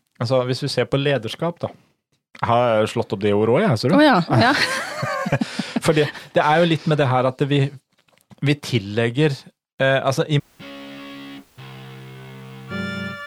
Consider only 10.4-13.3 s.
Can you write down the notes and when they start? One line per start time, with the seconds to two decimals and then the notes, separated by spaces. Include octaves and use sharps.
10.60 G#3 C#4
11.58 C2
12.70 G2 F#3 G#3 D5 F6 A6